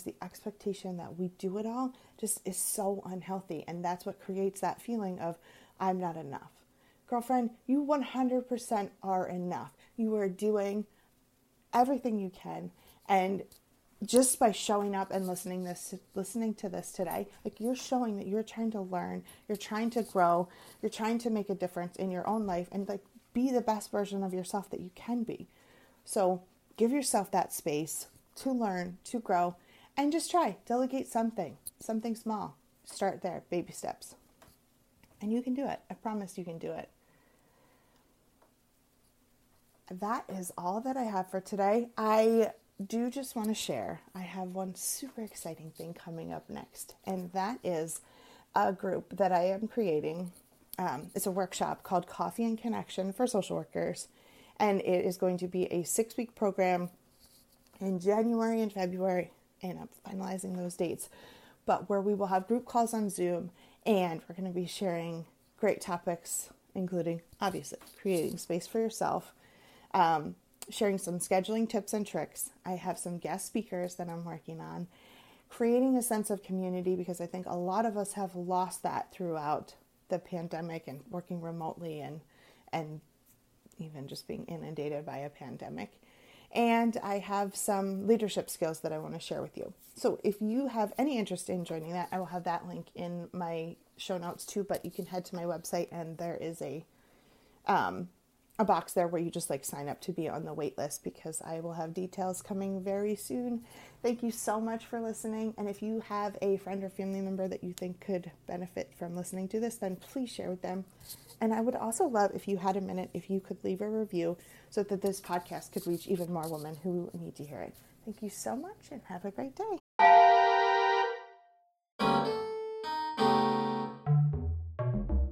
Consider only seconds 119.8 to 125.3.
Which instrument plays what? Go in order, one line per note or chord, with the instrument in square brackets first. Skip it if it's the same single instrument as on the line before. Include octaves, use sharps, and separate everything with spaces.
[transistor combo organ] G4 A#4 B4 [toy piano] F5 G#5 A5
[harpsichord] D2 G3 A#3 C4 C#4 B4
A4
D#4
C#3 A3 B3 D#4 G4
[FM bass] D3
E2
B2
E1
C2